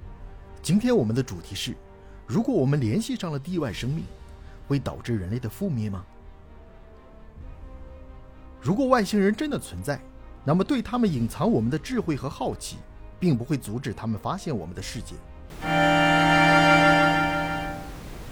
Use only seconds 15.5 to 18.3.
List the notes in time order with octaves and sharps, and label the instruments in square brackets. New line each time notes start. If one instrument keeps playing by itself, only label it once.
[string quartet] E3 D4 D5 F5 G5 A#5